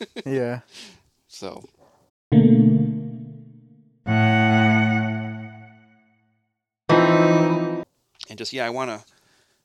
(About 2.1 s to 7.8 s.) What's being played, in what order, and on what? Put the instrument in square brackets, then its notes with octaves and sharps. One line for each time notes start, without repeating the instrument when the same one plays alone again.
[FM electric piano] B2 D3 A3 A#3
[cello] A2 F#5
[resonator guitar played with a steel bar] E3 [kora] F3 C4 [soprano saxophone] D#4